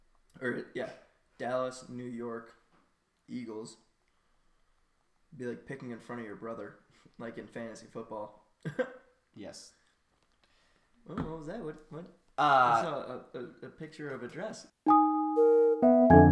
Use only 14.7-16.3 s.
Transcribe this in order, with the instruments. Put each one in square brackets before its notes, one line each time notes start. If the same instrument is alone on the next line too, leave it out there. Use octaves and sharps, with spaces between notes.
[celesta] D#4 G#5 D#6
[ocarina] A#4
[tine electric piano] B3 [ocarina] E5
[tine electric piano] F2 D3 [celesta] G#5 G#6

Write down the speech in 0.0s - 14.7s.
Or, yeah, Dallas, New York, Eagles. Be like picking in front of your brother, like in fantasy football. Yes. Oh, what was that? What? What? Uh, I saw a, a, a picture of a dress.